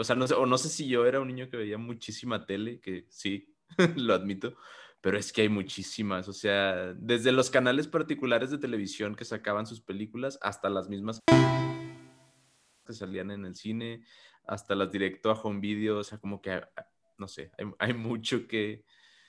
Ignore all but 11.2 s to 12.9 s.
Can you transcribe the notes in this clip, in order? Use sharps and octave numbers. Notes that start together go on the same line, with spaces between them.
C3 E4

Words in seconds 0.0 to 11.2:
O sea, no sé, o no sé si yo era un niño que veía muchísima tele, que sí, lo admito, pero es que hay muchísimas. O sea, desde los canales particulares de televisión que sacaban sus películas hasta las mismas